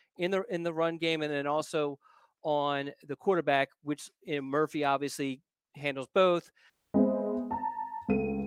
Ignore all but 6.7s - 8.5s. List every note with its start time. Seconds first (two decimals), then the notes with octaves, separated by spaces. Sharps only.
6.94 G#3 B3 C4 E5
7.51 A5 A#5
8.09 C#2 A3 D#7